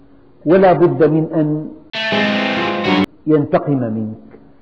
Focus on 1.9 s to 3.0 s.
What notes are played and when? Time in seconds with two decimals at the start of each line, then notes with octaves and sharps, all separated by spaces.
1.95 A3
2.12 E3 G#3 C4
2.57 G#3 F4
2.85 G2 F#3 F#4 A#4